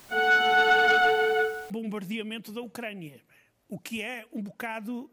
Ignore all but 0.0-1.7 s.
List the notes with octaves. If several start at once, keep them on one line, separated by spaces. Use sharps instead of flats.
A4 F#5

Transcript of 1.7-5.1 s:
bombardeamento da Ucrânia, o que é um bocado,